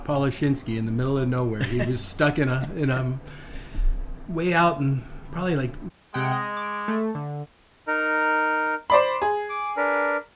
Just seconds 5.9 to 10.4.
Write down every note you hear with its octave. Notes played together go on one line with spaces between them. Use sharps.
C3 G#3 F#5 G5
D#5
D6
A3
D3
D#4 A#4
C5 D5 B5 C6
G#4
D6
D4 A#4 B4